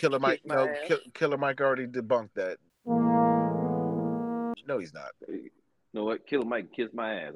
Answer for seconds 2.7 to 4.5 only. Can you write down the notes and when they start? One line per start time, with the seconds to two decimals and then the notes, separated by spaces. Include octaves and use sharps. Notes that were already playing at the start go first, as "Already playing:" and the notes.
2.86 A2 E3 G#3 A#3
3.57 B3
3.92 A#3